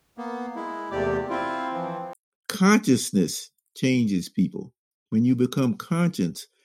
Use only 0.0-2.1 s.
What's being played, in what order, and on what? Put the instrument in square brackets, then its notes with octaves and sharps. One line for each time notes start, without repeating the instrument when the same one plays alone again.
[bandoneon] A#3 B3
G#3 E4
[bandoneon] E2 C3 G4 [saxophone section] A3 A#3 D5
[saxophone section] C4 [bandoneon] E4 F4
[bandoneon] E3 F3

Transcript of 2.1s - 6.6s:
Consciousness changes people. When you become conscious